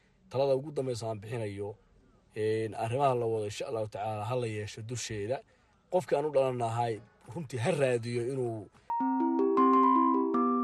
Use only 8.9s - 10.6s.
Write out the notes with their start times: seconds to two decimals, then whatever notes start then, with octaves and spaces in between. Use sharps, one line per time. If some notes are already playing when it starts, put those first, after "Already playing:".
Already playing: A#5
9.00 C4
9.20 E4
9.39 G4
9.57 C4 C6
9.73 C4 C6
9.83 B5
9.95 E4
10.14 G4
10.34 B3 D6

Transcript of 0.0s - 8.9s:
talada ugu dambeysa aan bixinayo arrimaha la wado insha allahu tacaala ha la yeesho dusheeda. Qofkii aan u dhalanahay runtii ha raadiyo inuu